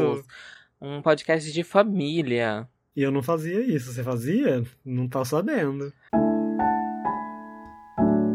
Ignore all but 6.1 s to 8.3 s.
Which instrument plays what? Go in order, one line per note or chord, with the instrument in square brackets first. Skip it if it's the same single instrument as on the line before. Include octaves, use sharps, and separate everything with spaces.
[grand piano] D3 A3 E4 E5 G#5
F#5 A5
G#5 B5
A2 F#3 A3 D4 E5 G#5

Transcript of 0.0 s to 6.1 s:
Deus. Um podcast de família. E eu não fazia isso. Você fazia? Não tá sabendo.